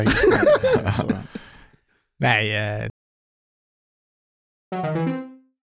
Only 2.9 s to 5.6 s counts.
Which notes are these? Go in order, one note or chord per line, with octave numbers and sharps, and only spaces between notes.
F#3
D#3
E3
C4